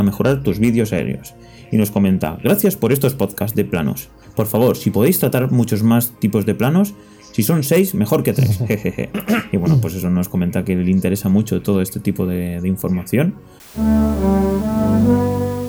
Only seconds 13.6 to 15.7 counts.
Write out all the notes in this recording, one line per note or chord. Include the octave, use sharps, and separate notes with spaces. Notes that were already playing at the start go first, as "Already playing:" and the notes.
D2 A3
G3
G1 G2 A3
B3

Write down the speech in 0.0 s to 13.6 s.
mejorar tus vídeos aéreos. Y nos comenta, gracias por estos podcasts de planos. Por favor, si podéis tratar muchos más tipos de planos, si son seis, mejor que tres. y bueno, pues eso nos comenta que le interesa mucho todo este tipo de, información.